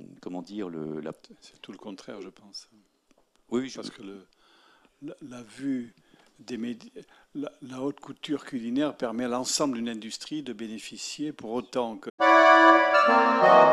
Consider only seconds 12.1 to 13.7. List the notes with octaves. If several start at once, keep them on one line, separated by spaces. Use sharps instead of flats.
E4 C#5 D5 F#5 B5 D6
D5 E6 F6
A#3 C4
E3 F#3 F#4 D#5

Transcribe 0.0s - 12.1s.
comment dire le, la, C'est tout le contraire, je pense. oui, je- Parce que le, la, la vue des médias, la, la haute couture culinaire permet à l'ensemble d'une industrie de bénéficier pour autant que